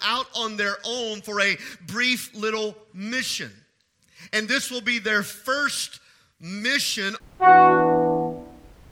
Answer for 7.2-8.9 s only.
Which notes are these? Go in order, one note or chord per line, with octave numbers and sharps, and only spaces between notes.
E3 B3 D4 F#4